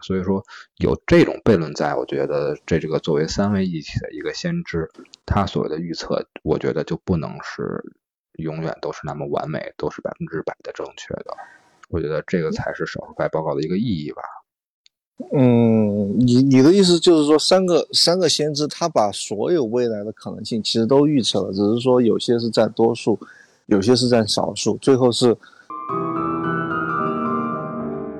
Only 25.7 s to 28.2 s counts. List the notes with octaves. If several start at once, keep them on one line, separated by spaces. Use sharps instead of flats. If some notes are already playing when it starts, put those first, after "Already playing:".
Already playing: C6 D6
C3 E3 C#6 D#6
E2 D6 E6
C3 E3 E6 F#6
C3 D#6 F6
D6 E6
D#3 G3 A#3 D#4
D6 E6
C3 C6 D6
D#3 G3 A#3 D#4
D2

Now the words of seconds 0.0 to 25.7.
所以说有这种悖论在，我觉得这这个作为三位一体的一个先知，他所谓的预测，我觉得就不能是。永远都是那么完美，都是百分之百的正确的。我觉得这个才是少数派报告的一个意义吧。嗯，你你的意思就是说，三个三个先知他把所有未来的可能性其实都预测了，只是说有些是占多数，有些是占少数，最后是